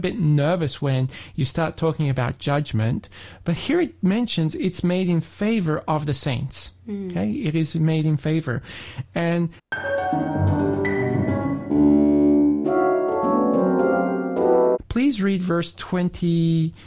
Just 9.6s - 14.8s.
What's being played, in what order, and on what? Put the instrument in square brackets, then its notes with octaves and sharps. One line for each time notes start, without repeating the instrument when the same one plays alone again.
[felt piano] G6
C#5
F#5
D#3
G1
D4
G3
G3
B6
B2
G#1
C#4
[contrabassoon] D2
[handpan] D#4 E4 F#4 C#5 E5 F5
A4 C#5
A3 B3 C#4 D4
F#3 C4 A#4 C5
G4 F5
E4 F#4 G4 A4 B4 D#5